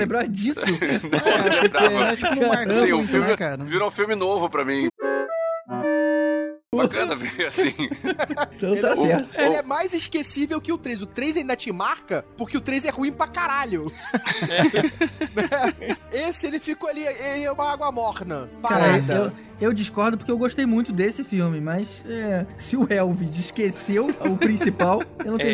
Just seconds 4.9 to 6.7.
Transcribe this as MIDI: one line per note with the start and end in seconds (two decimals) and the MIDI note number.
5.00 5.21 61
5.00 5.21 66
5.00 5.21 68
5.00 5.21 69
5.00 5.21 72
5.00 5.21 73
5.29 5.54 76
5.69 5.80 47
5.69 5.80 55
5.69 5.80 56
5.69 5.80 59
5.82 6.50 63
5.82 6.50 74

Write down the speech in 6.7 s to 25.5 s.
Bacana ver assim. Então Ele, tá é- certo. ele é mais esquecível que o 3. O 3 ainda te marca porque o 3 é ruim pra caralho. Né? Esse ele ficou ali, ele é uma água morna. Cara, Parada. eu, eu discordo porque eu gostei muito desse filme, mas é, se o Elvis esqueceu o principal, eu não tenho É.